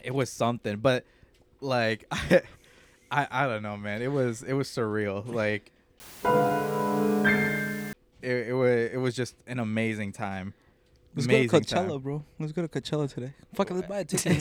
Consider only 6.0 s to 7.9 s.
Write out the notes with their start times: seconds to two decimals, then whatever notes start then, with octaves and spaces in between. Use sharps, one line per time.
6.25 D3 G#3 B4 F5
7.24 G6 A6 C7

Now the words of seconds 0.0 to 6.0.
it was something but like I, I i don't know man it was it was surreal like